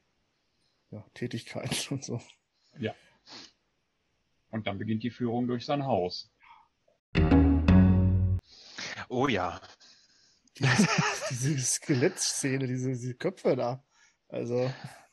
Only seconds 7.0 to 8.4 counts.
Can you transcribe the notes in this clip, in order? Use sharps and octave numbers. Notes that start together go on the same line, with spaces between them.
F1 D#2
D#2 C#4
G#1 F#2 F#3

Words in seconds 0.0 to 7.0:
ja, Tätigkeiten und so. Ja. Und dann beginnt die Führung durch sein Haus.